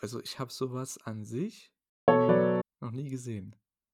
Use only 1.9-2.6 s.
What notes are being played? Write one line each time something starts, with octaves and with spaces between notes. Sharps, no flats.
B2 A4 C#5
F#3 B4 D5